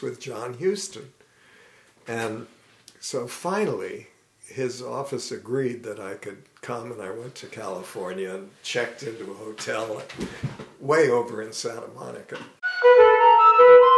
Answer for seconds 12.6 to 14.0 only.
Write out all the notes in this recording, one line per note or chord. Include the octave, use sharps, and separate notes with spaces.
F#6
B4
A4
A#5
E6
B4
C6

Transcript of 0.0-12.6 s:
with John Huston. And so finally, his office agreed that I could come, and I went to California and checked into a hotel way over in Santa Monica.